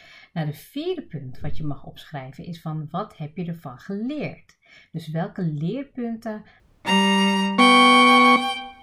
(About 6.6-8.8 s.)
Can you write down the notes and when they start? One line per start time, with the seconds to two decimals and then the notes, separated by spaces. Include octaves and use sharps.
6.85 G3 A#5
7.58 B3 G5 C#6